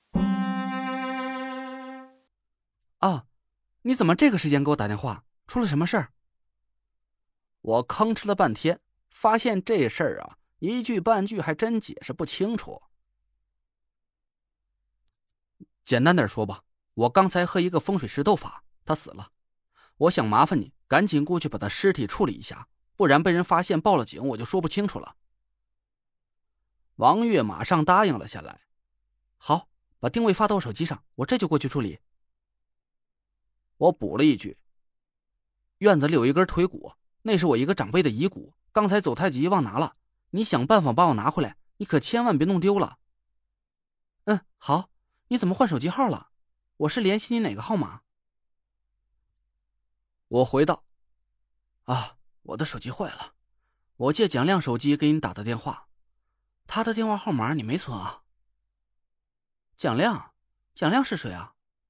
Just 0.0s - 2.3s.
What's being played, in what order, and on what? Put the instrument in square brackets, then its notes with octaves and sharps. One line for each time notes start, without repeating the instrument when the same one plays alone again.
[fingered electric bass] F#3 G3 [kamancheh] C4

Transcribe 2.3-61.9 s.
”“啊，你怎么这个时间给我打电话？”出了什么事儿？我吭哧了半天，发现这事儿啊，一句半句还真解释不清楚。简单点说吧，我刚才和一个风水师斗法，他死了。我想麻烦你赶紧过去把他尸体处理一下，不然被人发现报了警，我就说不清楚了。王月马上答应了下来。好，把定位发到我手机上，我这就过去处理。我补了一句。院子里有一根腿骨，那是我一个长辈的遗骨。刚才走太急忘拿了，你想办法帮我拿回来，你可千万别弄丢了。嗯，好，你怎么换手机号了？我是联系你哪个号码？我回道：“啊，我的手机坏了，我借蒋亮手机给你打的电话，他的电话号码你没存啊？”蒋亮，蒋亮是谁啊？